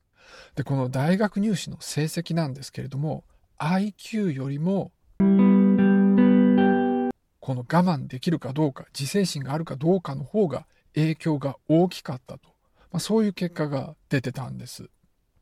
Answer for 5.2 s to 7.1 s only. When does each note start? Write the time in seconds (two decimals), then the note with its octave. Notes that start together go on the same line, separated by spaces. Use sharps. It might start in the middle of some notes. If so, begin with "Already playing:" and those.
Already playing: G3 E4
5.39 B3
5.79 G3
6.18 B3
6.58 G4